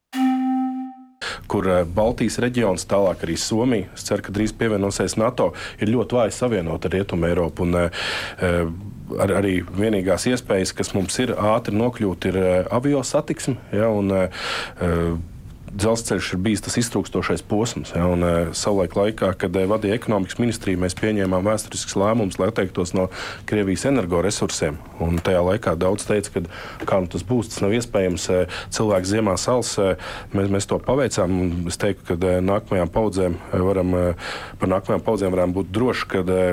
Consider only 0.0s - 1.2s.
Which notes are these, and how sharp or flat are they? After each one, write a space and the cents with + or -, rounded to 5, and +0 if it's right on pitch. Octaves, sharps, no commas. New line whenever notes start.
C4 -15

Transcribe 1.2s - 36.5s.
kur Baltijas reģions, tālāk arī Somija, es ceru, ka drīz pievienosies NATO, ir ļoti vāji savienot ar Rietumu Rietumu Eiropu. Un, eh, ar, arī vienīgās iespējas, kas mums ir ātri nokļūt, ir eh, avio satiksme. Ja, un, uh, dzelzceļš ir bijis tas iztrūkstošais posms. Ja, un, uh, savulaik, laikā, kad uh, vadīja ekonomikas ministrija, mēs pieņēmām vēsturisks lēmums, lai atteiktos no Krievijas energoresursiem. Un tajā laikā daudz teica, ka kā nu tas būs, tas nav iespējams. Uh, cilvēks ziemā sals, mēs, mēs to paveicām. Es teiktu, ka nākamajām paudzēm varam, par nākamajām paudzēm varam būt droši, ka